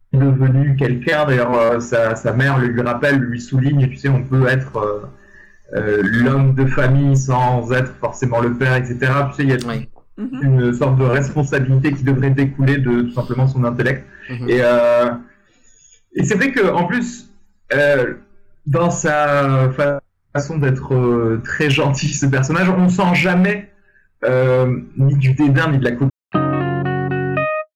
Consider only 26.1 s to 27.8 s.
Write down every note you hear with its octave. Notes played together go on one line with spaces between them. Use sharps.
F#2 C#3 F#3 D#4
F#4
F4
F#4
F#4
D#5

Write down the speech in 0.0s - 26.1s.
est devenu quelqu'un. D'ailleurs, euh, sa, sa, mère lui rappelle, lui souligne, et tu sais, on peut être l'homme de famille sans être forcément le père, etc. Tu sais, il y a mhm. une sorte de responsabilité qui devrait découler de tout simplement son intellect. Mhm. Et, et c'est vrai que en plus, euh, dans sa façon d'être euh, très gentil, ce personnage, on sent jamais euh, ni du dédain ni de la